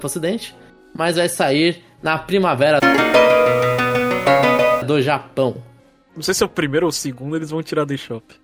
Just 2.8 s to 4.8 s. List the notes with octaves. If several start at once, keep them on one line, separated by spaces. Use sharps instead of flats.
A#3 C#4 F4
G#4
A#3 D#4 F#4
A#3 B4 D#5
A#3
B2
B2
B3
B3
F#3
C#3 C#5 F5
B3 B4 D#5
B3 B4 D#5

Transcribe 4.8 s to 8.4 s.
do Japão. Não sei se é o primeiro ou o segundo, eles vão tirar da eShop.